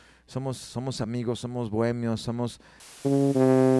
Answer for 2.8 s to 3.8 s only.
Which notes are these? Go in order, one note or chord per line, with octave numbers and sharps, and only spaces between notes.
C#3
C3